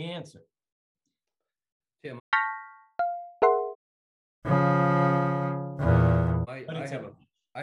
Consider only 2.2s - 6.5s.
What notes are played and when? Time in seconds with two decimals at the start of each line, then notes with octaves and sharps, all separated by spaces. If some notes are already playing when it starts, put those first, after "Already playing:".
2.33 A5 C#6 F6 G6 A#6 B6
2.99 F5
3.42 G#4 A#4 E5 F#5 C6
4.46 C#3 F3
5.79 E2 A#2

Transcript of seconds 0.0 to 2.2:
answer. Tim,